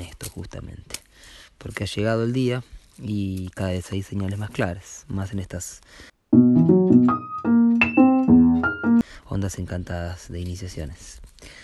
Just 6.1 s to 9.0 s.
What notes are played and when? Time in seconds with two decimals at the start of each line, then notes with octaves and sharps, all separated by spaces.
6.33 B2
6.55 E3
6.69 F#3
6.90 B2
7.08 D#6
7.45 A#3
7.81 E7
7.97 C4
8.28 E2
8.63 F6
8.84 A#3